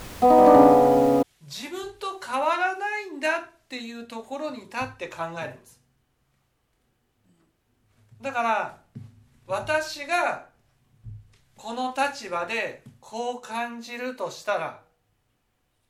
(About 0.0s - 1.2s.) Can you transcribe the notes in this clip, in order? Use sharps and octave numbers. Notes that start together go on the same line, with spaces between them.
B3
D#4
G3
D4
C#3